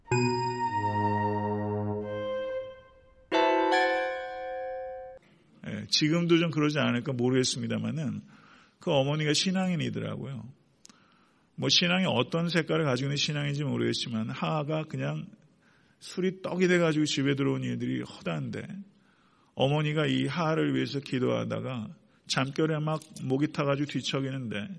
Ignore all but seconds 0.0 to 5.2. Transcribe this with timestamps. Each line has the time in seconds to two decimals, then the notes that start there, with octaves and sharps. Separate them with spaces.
0.11 B2 A#5 D#7
0.66 G#2
2.04 C5
3.32 E4 F#4 B4 C5 E5 A5
3.72 C5 F#5 G#6 A6 D7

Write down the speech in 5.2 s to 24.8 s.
예, 지금도 좀 그러지 않을까 모르겠습니다만은 그 어머니가 신앙인이더라고요. 뭐 신앙이 어떤 색깔을 가지고 있는 신앙인지 모르겠지만 하하가 그냥 술이 떡이 돼가지고 집에 들어온 일들이 허다한데 어머니가 이 하하를 위해서 기도하다가 잠결에 막 목이 타가지고 뒤척이는데